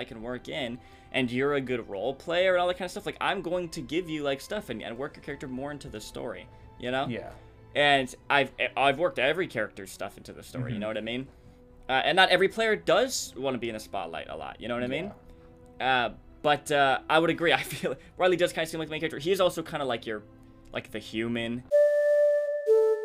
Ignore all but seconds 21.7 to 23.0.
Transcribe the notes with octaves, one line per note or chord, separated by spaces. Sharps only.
D5
A4